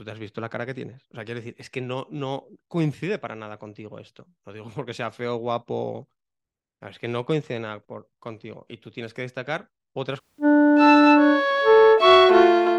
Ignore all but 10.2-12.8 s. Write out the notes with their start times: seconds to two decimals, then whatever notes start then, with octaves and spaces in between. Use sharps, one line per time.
10.41 D4
10.78 A5 E6
11.18 C#5
11.64 A4
12.00 F#4 E5 C#6
12.32 A3 F4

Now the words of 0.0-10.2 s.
te has visto la cara que tienes. O sea, quiero decir, es que no, no coincide para nada contigo esto. No digo porque sea feo, guapo. Es que no coincide nada por, contigo. Y tú tienes que destacar otras